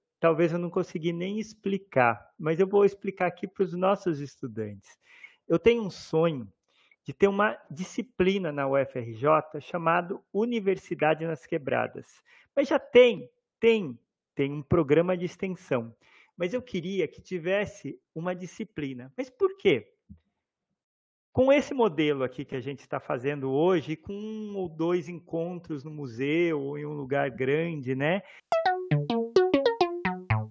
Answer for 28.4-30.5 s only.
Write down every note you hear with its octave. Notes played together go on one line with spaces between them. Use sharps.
E5
F#4
D3
A#3
F#4
C#4
A#4
F4
F#3
A2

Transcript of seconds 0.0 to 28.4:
talvez eu não consegui nem explicar, mas eu vou explicar aqui para os nossos estudantes. Eu tenho um sonho de ter uma disciplina na UFRJ chamado Universidade nas Quebradas. Mas já tem, tem, tem um programa de extensão. Mas eu queria que tivesse uma disciplina. Mas por quê? Com esse modelo aqui que a gente está fazendo hoje, com um ou dois encontros no museu ou em um lugar grande, né,